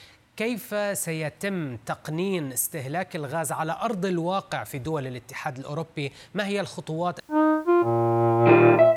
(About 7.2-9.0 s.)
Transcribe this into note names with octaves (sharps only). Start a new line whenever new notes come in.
D#4
F4
A#2
D#3 G3 F4
E5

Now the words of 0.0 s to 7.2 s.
كيف سيتم تقنين استهلاك الغاز على أرض الواقع في دول الاتحاد الأوروبي ما هي الخطوات